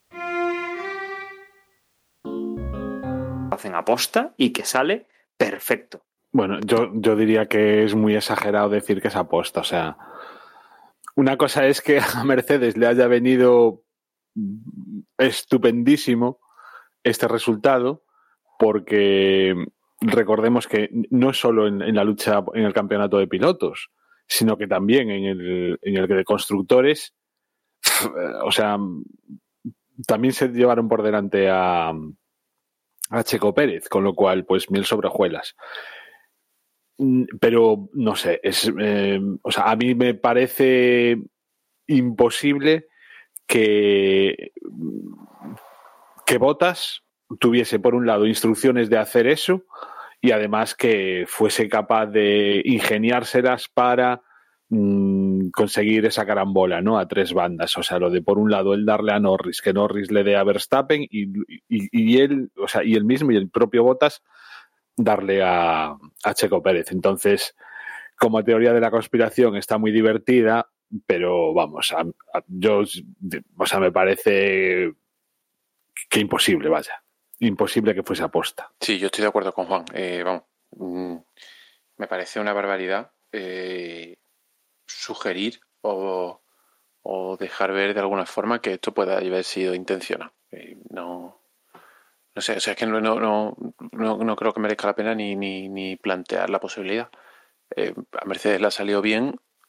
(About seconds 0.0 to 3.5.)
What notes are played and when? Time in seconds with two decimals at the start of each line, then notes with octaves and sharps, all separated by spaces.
0.12 F4
0.75 G4
2.25 A3 C#4 F4
2.57 C2 C#5
2.73 G#3 C4 D#6 G#6
3.03 F#2 C3 C4 D#7